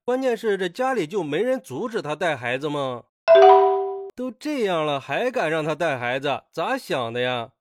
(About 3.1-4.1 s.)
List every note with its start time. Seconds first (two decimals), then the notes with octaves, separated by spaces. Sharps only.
3.28 E5
3.35 G4
3.42 F#5
3.49 B5